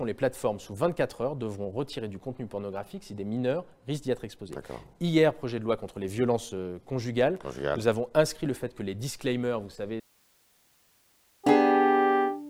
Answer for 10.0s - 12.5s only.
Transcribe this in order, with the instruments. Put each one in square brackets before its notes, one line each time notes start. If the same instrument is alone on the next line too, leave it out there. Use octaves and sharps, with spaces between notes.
[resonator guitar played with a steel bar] B3 G#4 [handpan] D4 [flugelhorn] G4